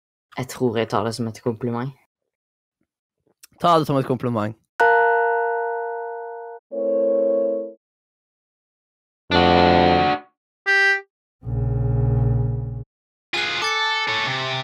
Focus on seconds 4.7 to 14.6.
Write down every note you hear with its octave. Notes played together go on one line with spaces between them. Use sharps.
A#4 F5 A5 A#5 F#6
A3 C4 E4 A#4 C#5
F2 D4 F#4
G4
A#1 C#3
F4 G#4 G#5 F#6
A4 D6 A6 C#7
A4 C#5
C3